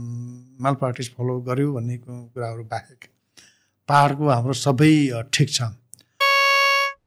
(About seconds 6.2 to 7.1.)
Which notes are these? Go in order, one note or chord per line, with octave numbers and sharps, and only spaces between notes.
C#5